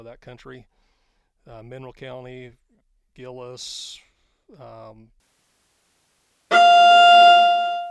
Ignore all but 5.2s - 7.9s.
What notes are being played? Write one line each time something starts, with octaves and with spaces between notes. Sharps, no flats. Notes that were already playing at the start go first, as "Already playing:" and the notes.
F5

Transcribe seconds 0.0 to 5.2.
that country. Uh, Mineral County, Gillis, um,